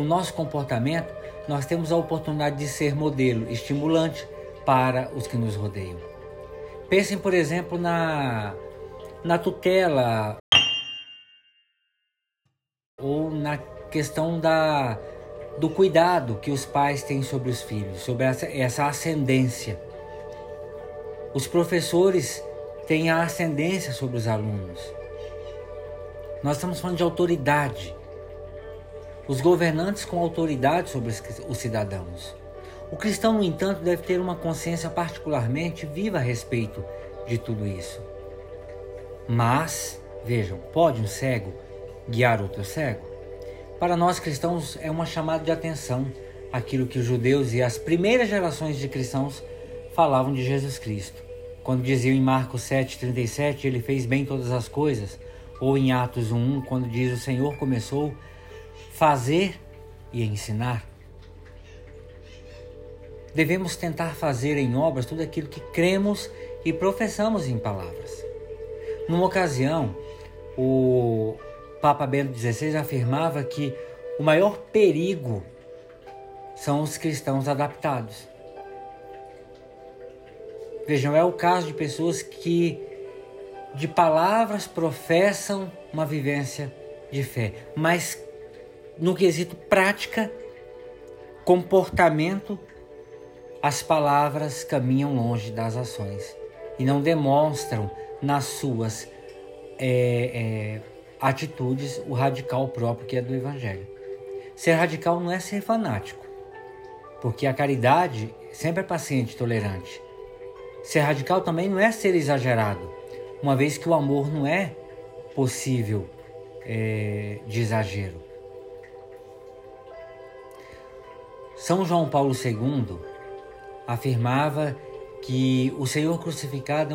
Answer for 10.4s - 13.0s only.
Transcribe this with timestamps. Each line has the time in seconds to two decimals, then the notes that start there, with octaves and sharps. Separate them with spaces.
10.52 F7 G7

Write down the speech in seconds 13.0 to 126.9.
ou na questão da, do cuidado que os pais têm sobre os filhos, sobre essa, essa ascendência. Os professores têm a ascendência sobre os alunos. Nós estamos falando de autoridade. Os governantes com autoridade sobre os cidadãos. O cristão, no entanto, deve ter uma consciência particularmente viva a respeito de tudo isso. Mas, vejam, pode um cego guiar outro cego? Para nós cristãos é uma chamada de atenção aquilo que os judeus e as primeiras gerações de cristãos falavam de Jesus Cristo. Quando diziam em Marcos 7,37, ele fez bem todas as coisas, ou em Atos 1, quando diz o Senhor começou fazer e ensinar. Devemos tentar fazer em obras tudo aquilo que cremos e professamos em palavras. Numa ocasião, o Papa Bento XVI afirmava que o maior perigo são os cristãos adaptados. Vejam, é o caso de pessoas que de palavras professam uma vivência de fé, mas no quesito prática, comportamento, as palavras caminham longe das ações e não demonstram nas suas é, é, atitudes o radical próprio que é do Evangelho. Ser radical não é ser fanático, porque a caridade sempre é paciente e tolerante. Ser radical também não é ser exagerado, uma vez que o amor não é possível é, de exagero. São João Paulo II afirmava que o Senhor crucificado